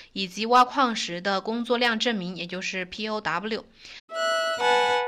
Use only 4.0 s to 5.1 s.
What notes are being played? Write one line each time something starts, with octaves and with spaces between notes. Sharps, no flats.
E5 F#6
B4 F#5 G#5 A5